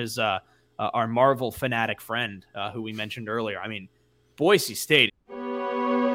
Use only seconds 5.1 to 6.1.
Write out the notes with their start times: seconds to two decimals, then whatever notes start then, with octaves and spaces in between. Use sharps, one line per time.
5.31 B3 G4 C#5